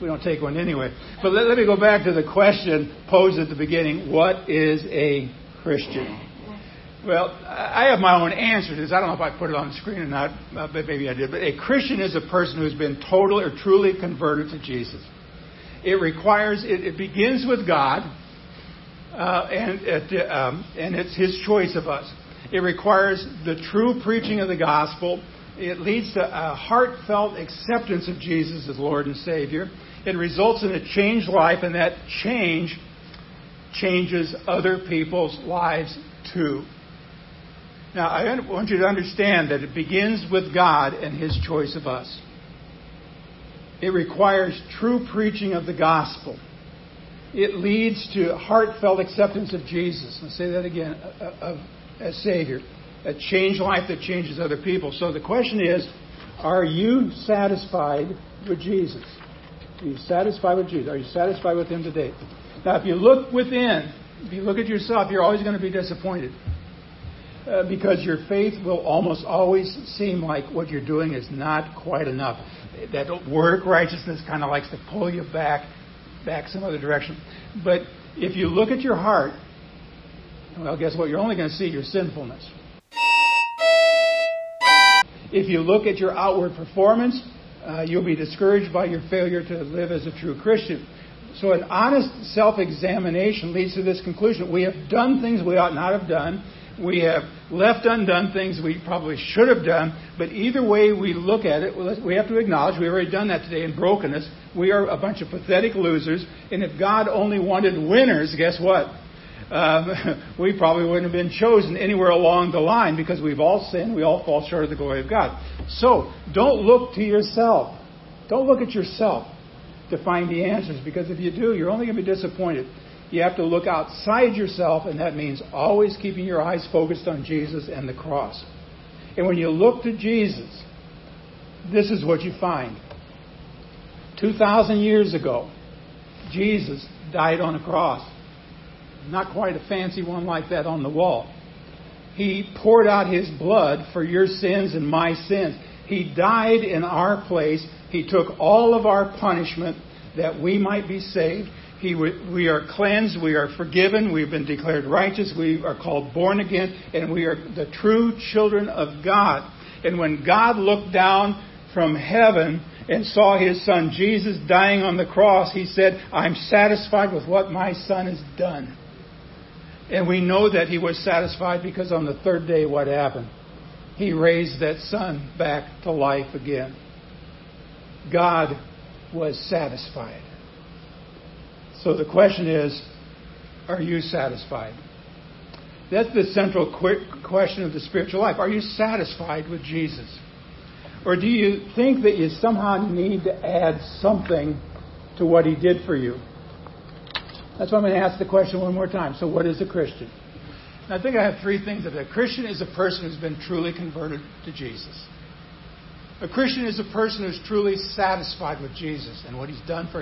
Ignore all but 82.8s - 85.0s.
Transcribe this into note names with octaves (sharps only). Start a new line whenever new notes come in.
A#5 E7
E5
G5 B5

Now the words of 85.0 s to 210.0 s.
If you look at your outward performance, uh, you'll be discouraged by your failure to live as a true Christian. So, an honest self examination leads to this conclusion. We have done things we ought not have done. We have left undone things we probably should have done, but either way we look at it, we have to acknowledge we've already done that today in brokenness. We are a bunch of pathetic losers, and if God only wanted winners, guess what? Um, we probably wouldn't have been chosen anywhere along the line because we've all sinned, we all fall short of the glory of God. So, don't look to yourself. Don't look at yourself to find the answers because if you do, you're only going to be disappointed. You have to look outside yourself, and that means always keeping your eyes focused on Jesus and the cross. And when you look to Jesus, this is what you find. 2,000 years ago, Jesus died on a cross. Not quite a fancy one like that on the wall. He poured out his blood for your sins and my sins. He died in our place. He took all of our punishment that we might be saved. He, we are cleansed, we are forgiven, we've been declared righteous, we are called born again, and we are the true children of God. And when God looked down from heaven and saw his son Jesus dying on the cross, he said, I'm satisfied with what my son has done. And we know that he was satisfied because on the third day, what happened? He raised that son back to life again. God was satisfied. So the question is are you satisfied? That's the central question of the spiritual life. Are you satisfied with Jesus? Or do you think that you somehow need to add something to what he did for you? That's why I'm going to ask the question one more time. So, what is a Christian? And I think I have three things of that. A Christian is a person who's been truly converted to Jesus. A Christian is a person who's truly satisfied with Jesus and what he's done for